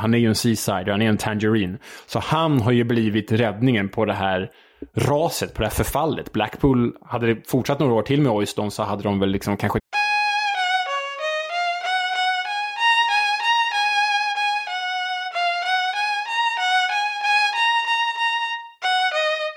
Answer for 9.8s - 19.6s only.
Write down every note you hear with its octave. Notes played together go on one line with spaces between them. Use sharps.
G#5
F#5
C#5
D#5
F5
F#5
F#5
G#5
A#5
G#5
A#5
G#5
G#5
F#5
F5
F#5
G#5
A#5
F#5
G#5
G#5
A#5
A#5
A#5
F#5
D#5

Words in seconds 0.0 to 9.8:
Han är ju en Seasider, han är en Tangerine. Så han har ju blivit räddningen på det här raset, på det här förfallet. Blackpool, hade det fortsatt några år till med Oyston så hade de väl liksom kanske